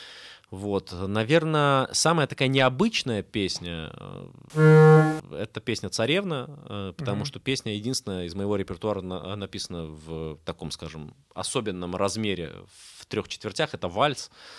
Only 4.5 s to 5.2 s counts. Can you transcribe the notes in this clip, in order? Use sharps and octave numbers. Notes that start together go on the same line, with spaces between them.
D#3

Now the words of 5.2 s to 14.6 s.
это песня «Царевна», э, потому Мгм. что песня единственная из моего репертуара на- написана в таком, скажем, особенном размере в трех четвертях. Это вальс.